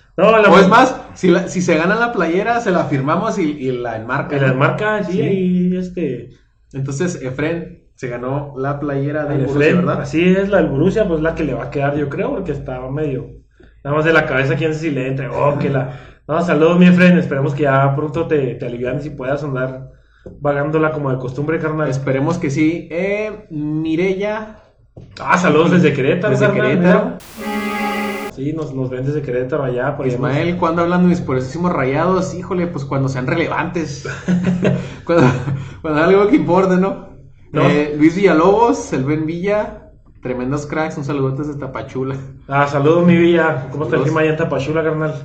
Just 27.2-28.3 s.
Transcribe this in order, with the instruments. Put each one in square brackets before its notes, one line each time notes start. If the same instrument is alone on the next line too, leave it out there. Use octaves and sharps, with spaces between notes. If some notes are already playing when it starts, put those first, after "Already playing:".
[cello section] G#3 A3 C#4 G4 G#4